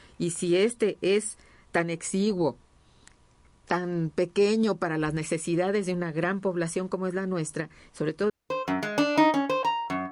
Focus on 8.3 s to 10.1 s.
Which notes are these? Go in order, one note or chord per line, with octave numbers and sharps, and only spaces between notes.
C5
F#2
G#3
D4
D#4
C#4
C5
A#5
F#2